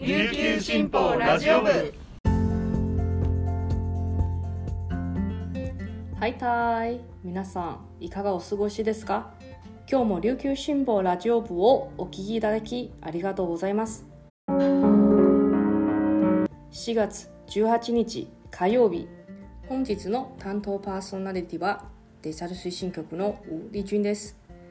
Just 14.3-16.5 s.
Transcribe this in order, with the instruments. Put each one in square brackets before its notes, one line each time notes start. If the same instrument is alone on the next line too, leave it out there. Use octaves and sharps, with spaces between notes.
[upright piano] F#3 [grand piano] C#4
[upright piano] F#3 [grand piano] G#3
[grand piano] G#4
[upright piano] C#4 [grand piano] F#4
[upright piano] G#2
G#2
F#3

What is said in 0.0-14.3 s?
琉球新報ラジオ部。はいたい。皆さんいかがお過ごしですか？今日も琉球新報ラジオ部をお聞きいただきありがとうございます。